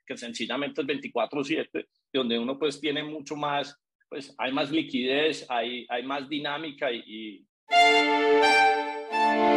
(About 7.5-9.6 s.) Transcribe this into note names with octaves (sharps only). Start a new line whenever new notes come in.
D4 A4 F5
G5
A3 D4 F4 A4 A5